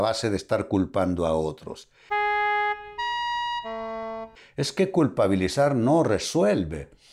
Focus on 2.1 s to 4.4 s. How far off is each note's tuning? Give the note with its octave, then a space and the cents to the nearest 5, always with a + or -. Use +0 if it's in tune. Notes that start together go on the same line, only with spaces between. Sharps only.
G#4 +5
A#5 +45
A3 +30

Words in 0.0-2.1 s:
base de estar culpando a otros.